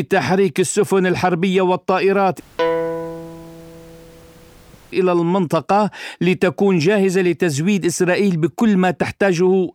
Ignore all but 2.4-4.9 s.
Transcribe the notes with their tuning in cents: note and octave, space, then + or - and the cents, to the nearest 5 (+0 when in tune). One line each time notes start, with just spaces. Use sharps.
E3 +0 B4 +0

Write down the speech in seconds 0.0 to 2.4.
تحريك السفن الحربية والطائرات